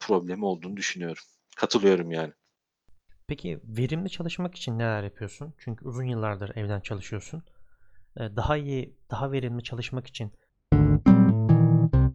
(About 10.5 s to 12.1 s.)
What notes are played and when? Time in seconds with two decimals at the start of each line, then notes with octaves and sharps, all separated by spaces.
10.72 G#1 D2 D3
11.06 A#2 F#3 G3 C4
11.29 A2
11.49 A#2 D#3 E3
11.93 C2 C3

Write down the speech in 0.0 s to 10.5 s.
problemi olduğunu düşünüyorum. Katılıyorum yani. Peki verimli çalışmak için neler yapıyorsun? Çünkü uzun yıllardır evden çalışıyorsun. Ee, Daha iyi, daha verimli çalışmak için